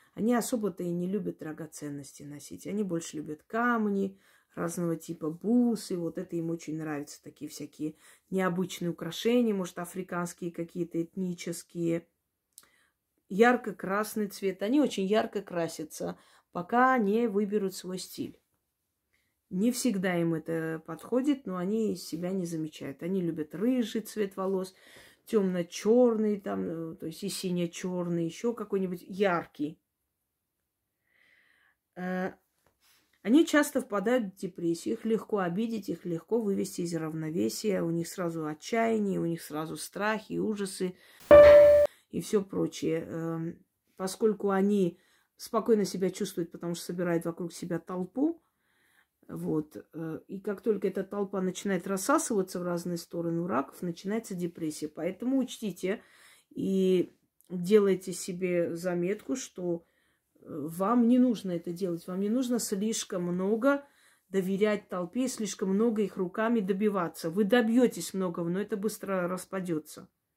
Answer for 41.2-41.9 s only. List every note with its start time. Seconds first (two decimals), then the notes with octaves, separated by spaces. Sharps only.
41.31 D5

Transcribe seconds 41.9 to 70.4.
и все прочее. Эм, поскольку они спокойно себя чувствуют, потому что собирают вокруг себя толпу, вот. Э, и как только эта толпа начинает рассасываться в разные стороны у раков, начинается депрессия. Поэтому учтите и делайте себе заметку, что вам не нужно это делать. Вам не нужно слишком много доверять толпе, слишком много их руками добиваться. Вы добьетесь многого, но это быстро распадется.